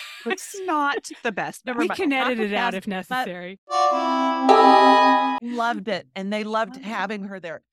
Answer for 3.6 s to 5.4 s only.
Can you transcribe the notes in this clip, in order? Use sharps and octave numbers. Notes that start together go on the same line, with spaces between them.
F4 F#4 D5
C4 E4
E4 G4 A4 D#5 G#5 B5